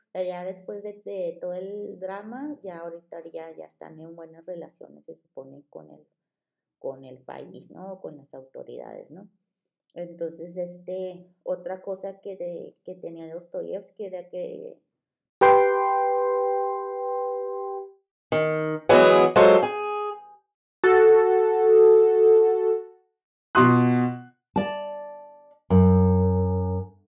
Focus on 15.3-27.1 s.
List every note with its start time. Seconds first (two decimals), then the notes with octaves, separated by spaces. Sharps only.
15.41 G4 B4 G5 C6
18.32 D#3
18.89 E3 F#3 G#3 B3 G#4
19.36 F#3 G#3 F4 A4 C5
19.63 G#4
20.84 F#4 A4
23.55 B2 F4 F#4 C6 D#6 F#6
24.56 D5 A5
25.70 F#2